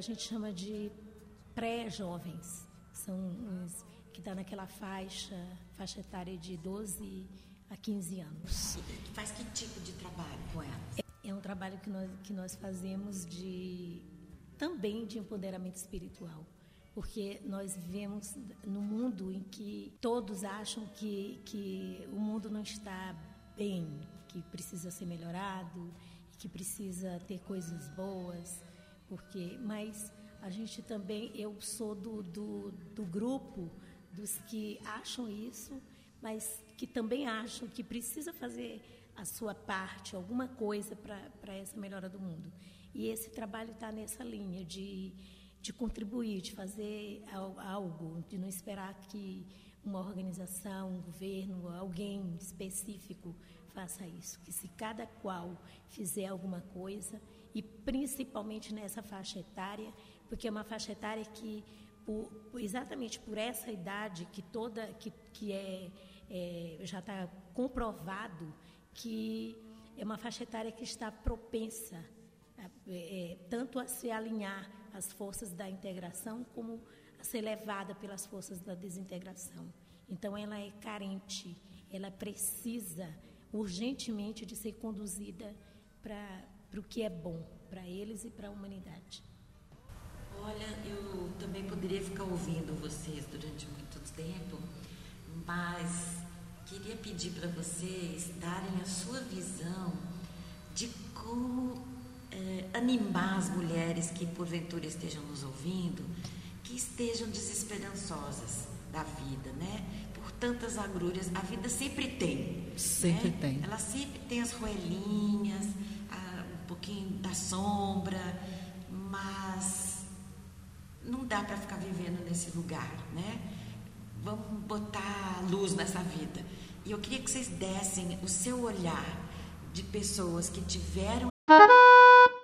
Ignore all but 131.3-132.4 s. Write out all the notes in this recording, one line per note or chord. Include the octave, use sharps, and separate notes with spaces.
D#4
G#4
B4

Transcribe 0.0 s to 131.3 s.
a gente chama de pré-jovens. São uns que estão tá naquela faixa, faixa etária de 12 a 15 anos. E faz que tipo de trabalho com elas? É, é um trabalho que nós, que nós fazemos de também de empoderamento espiritual porque nós vivemos num mundo em que todos acham que, que o mundo não está bem, que precisa ser melhorado, que precisa ter coisas boas, porque mas a gente também eu sou do, do, do grupo dos que acham isso, mas que também acham que precisa fazer a sua parte, alguma coisa para essa melhora do mundo. E esse trabalho está nessa linha de de contribuir, de fazer algo, de não esperar que uma organização, um governo, alguém específico faça isso. Que se cada qual fizer alguma coisa, e principalmente nessa faixa etária, porque é uma faixa etária que, por, exatamente por essa idade que toda que, que é, é já está comprovado que é uma faixa etária que está propensa é, tanto a se alinhar às forças da integração como ser levada pelas forças da desintegração. Então, ela é carente, ela precisa urgentemente de ser conduzida para o que é bom para eles e para a humanidade. Olha, eu também poderia ficar ouvindo vocês durante muito tempo, mas queria pedir para vocês darem a sua visão de como é, animar as mulheres que porventura estejam nos ouvindo, que estejam desesperançosas da vida, né? Por tantas agrúrias, a vida sempre tem. Sempre né? tem. Ela sempre tem as roelinhas, a, um pouquinho da sombra, mas não dá para ficar vivendo nesse lugar, né? Vamos botar luz nessa vida. E eu queria que vocês dessem o seu olhar de pessoas que tiveram